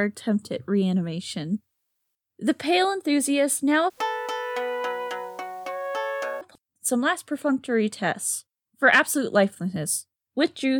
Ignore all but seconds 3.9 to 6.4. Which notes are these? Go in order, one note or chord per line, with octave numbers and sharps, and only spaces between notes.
A4 B4
A4
B3
F#3
F#3
F#4
F#4 C#5
A4
B2